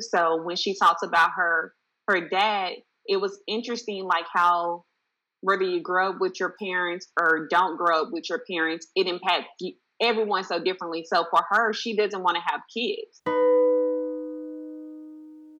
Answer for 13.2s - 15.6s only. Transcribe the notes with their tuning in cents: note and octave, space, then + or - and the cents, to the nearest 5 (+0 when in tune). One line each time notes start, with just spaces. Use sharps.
D#4 -15 B4 +15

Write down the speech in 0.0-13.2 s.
So when she talks about her her dad, it was interesting like how whether you grow up with your parents or don't grow up with your parents, it impacts everyone so differently. So for her, she doesn't want to have kids.